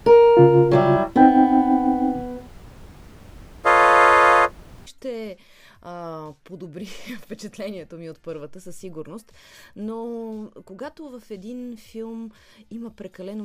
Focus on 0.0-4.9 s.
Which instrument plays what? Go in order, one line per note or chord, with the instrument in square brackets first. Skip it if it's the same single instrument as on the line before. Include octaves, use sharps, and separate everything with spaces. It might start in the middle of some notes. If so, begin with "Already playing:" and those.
[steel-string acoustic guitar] A#4
[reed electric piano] C#3 F4
[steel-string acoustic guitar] F#3 G3 E4
[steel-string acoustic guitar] B3 [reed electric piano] C4 D#4 G5
[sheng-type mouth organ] F4 A4 B4 C#5 D#5 F5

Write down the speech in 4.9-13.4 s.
ще а, подобри впечатлението ми от първата, със сигурност. Но когато в един филм има прекалено